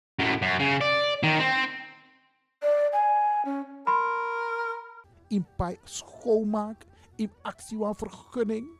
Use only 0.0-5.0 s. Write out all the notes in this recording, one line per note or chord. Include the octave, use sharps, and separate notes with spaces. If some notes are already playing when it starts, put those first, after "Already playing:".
F#2 A2
F#2
C#3
D5
D#3
C4
D5
G#5
C#4
A#4 B5 C6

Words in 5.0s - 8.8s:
In pai schoonmaak. In actie van vergunning.